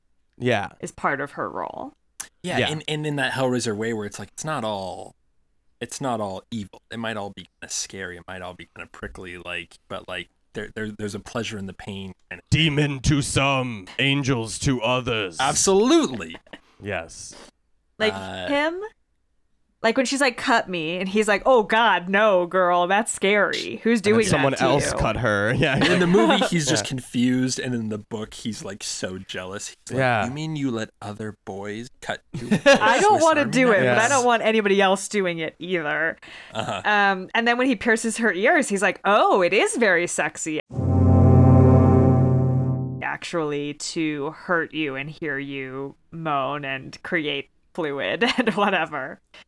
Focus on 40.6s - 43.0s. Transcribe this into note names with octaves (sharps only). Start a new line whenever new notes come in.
F#1 C3